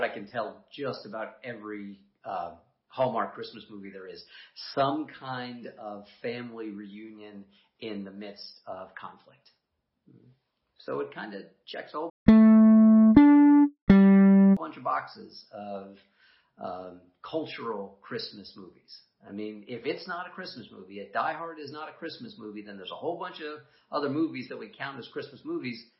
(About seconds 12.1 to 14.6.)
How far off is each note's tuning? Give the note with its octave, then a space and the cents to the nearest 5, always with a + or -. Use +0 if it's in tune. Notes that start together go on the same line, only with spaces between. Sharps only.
A3 +0
D4 -20
G3 -5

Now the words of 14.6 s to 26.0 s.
bunch of boxes of um, cultural Christmas movies. I mean, if it's not a Christmas movie, if Die Hard is not a Christmas movie, then there's a whole bunch of other movies that we count as Christmas movies